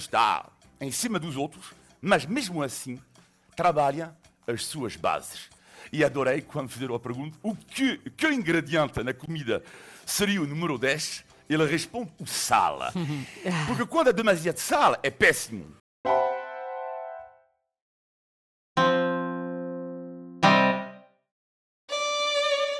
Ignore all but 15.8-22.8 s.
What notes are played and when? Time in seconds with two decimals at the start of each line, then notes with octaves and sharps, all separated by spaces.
16.05 C5 E5 F#5 G5 A5 B5
18.77 F3 C4
20.43 C3 G3 C4 D#5
21.90 D5